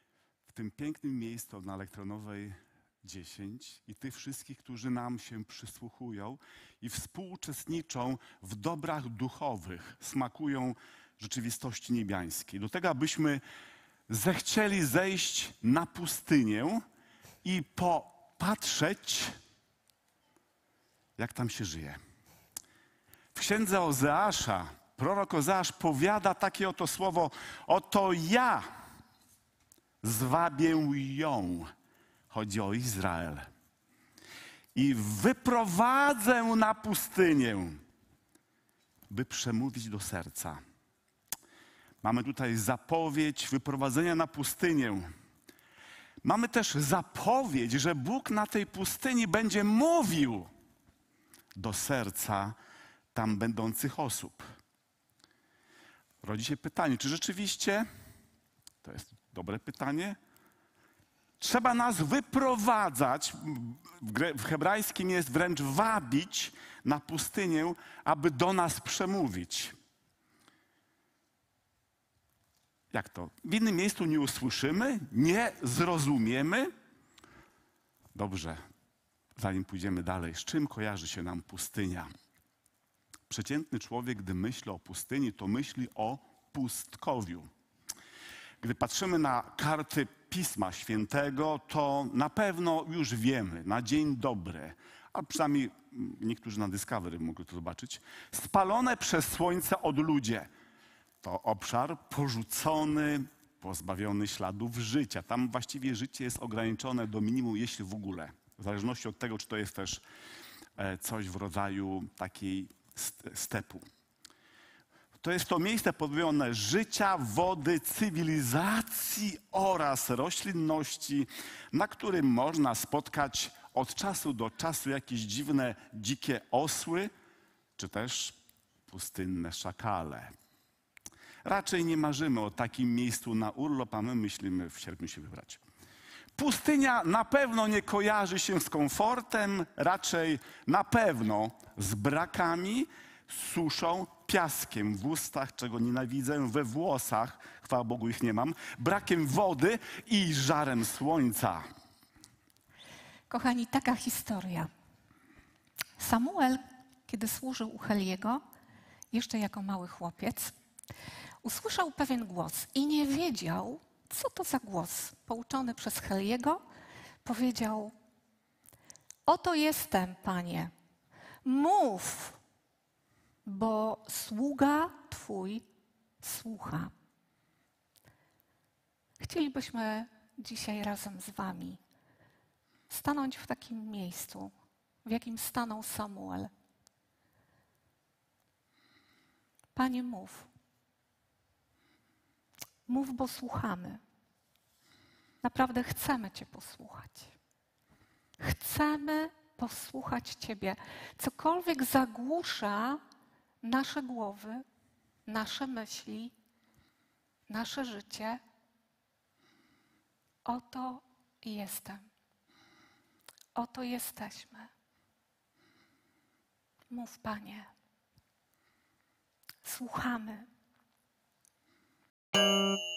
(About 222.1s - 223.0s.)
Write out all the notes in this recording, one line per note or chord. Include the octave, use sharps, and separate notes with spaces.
B2 G3 F7 F#7